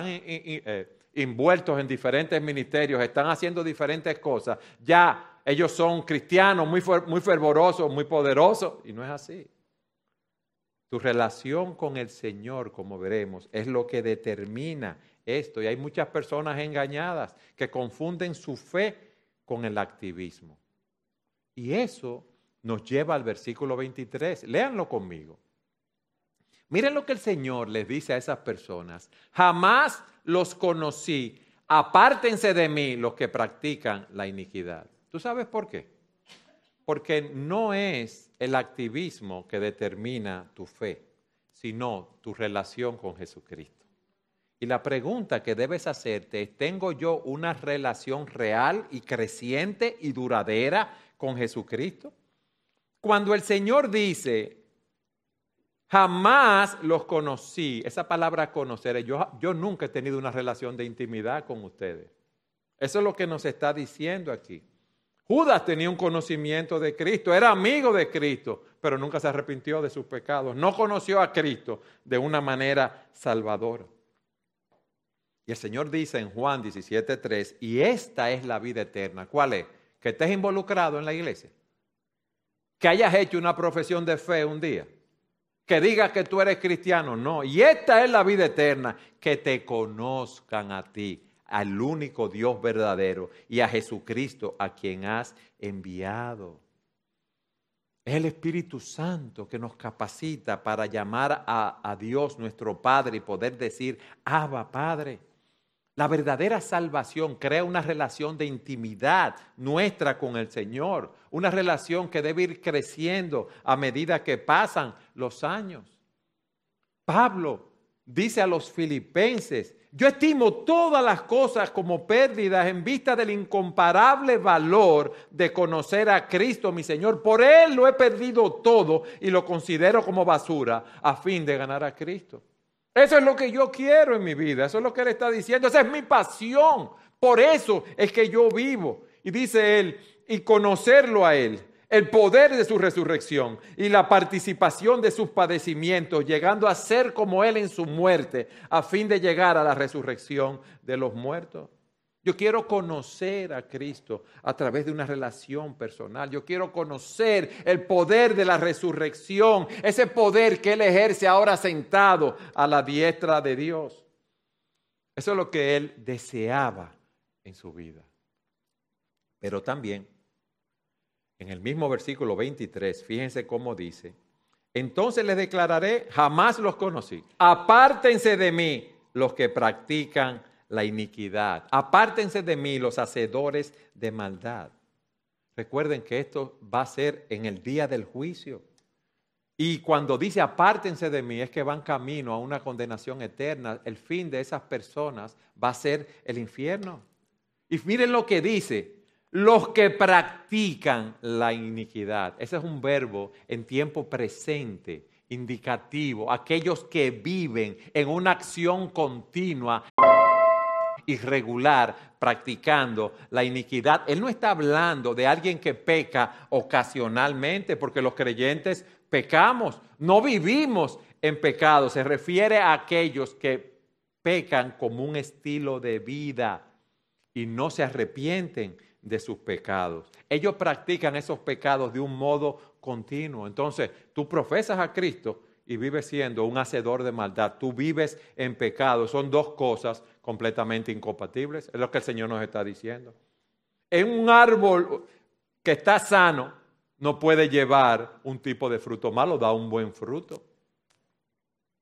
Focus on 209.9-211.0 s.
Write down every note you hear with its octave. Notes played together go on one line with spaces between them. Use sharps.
E5 C6